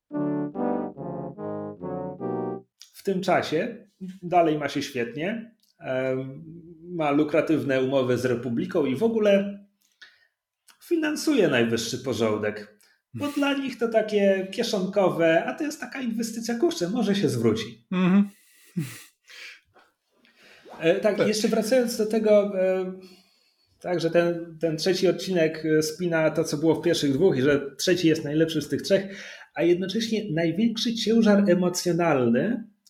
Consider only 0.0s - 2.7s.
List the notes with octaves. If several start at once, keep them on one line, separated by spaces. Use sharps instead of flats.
D3 F#3 A3 D4
D2 D3 G3 B3 D#4
D2 C#3 F3
G#2 D#3 G#3
F2 D3 F#3
B2 F#3 A#3 D#4 G4